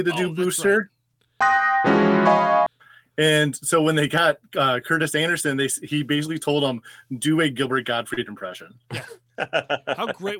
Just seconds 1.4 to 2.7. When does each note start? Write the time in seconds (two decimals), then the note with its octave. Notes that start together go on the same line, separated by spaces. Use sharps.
1.41 G5 C6 D#6 F#6 A#6
1.84 E3 F3 G#3 C#4 E4 F#4
2.26 D#5 F5 G#5 B5 C#6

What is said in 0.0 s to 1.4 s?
to Oh, do that's Booster. right.